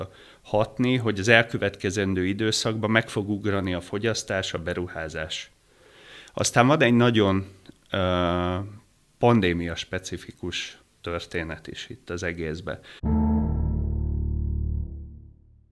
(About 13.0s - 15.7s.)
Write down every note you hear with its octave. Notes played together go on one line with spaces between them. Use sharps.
D#2 D#3 A3
D1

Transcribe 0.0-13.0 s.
hatni, hogy az elkövetkezendő időszakban meg fog ugrani a fogyasztás, a beruházás. Aztán van egy nagyon pandémia specifikus történet is itt az egészben.